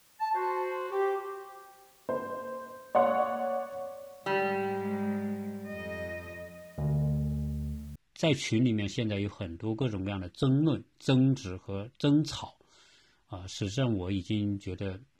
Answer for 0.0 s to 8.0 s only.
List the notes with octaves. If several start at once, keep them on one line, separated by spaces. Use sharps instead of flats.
A5
F#4 C5
G4
C5
C#5 D5 F#5 C#6
G#2 G3 G#3
F2 D#5
D2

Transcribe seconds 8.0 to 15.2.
在群里面现在有很多各种各样的争论、争执和争吵啊，实际上我已经觉得